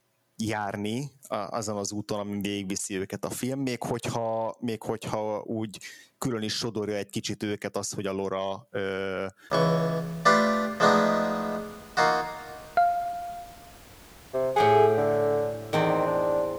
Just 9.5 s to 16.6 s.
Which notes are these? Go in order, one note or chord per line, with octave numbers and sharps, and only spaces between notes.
C#2 E3 C#6
A3 D4 F4 G4 B4
F3 G#3 A3 B3 D4 D#4
A#3 D#4 F4 F#4
F5
C3
A2 G4 G#4 F#5
D3
E2 D#3 C4 D5
D4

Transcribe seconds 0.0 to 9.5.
járni azon az úton, amin végigviszi őket a film, még hogyha, még hogyha úgy külön is sodorja egy kicsit őket az, hogy a Lora ö,